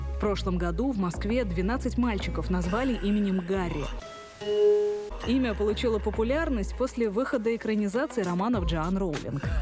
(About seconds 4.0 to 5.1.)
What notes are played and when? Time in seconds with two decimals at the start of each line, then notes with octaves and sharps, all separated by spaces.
4.01 E5
4.41 G#3